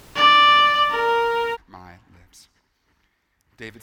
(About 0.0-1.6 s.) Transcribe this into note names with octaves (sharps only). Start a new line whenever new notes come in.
D5
A#4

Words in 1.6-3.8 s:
my lips. David